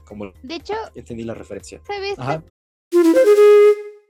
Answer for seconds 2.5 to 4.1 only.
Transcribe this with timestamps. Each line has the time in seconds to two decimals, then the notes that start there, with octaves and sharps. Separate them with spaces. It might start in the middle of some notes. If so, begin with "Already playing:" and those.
2.93 F4
3.04 E4
3.15 C5
3.26 G#4
3.36 G#4